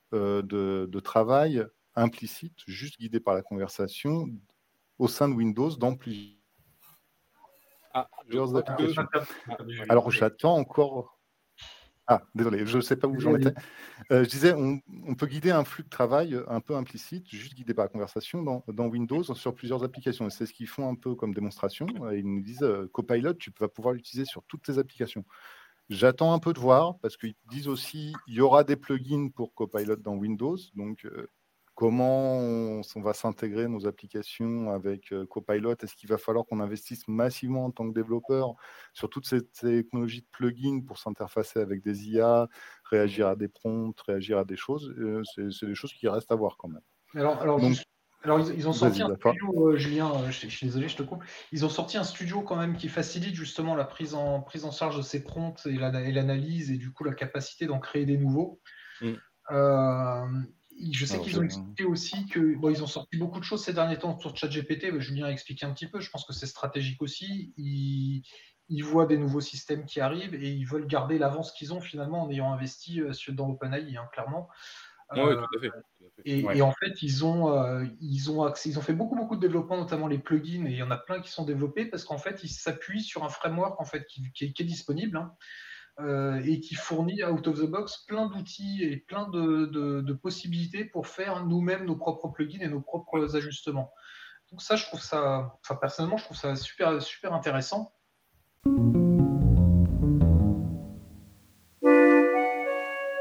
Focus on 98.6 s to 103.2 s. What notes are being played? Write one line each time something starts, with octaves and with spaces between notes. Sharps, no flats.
C#4
A#2
F3
C#3
A#1
F2
A1
D3
E2
G#2
D4 F4 B4
F#5
C#5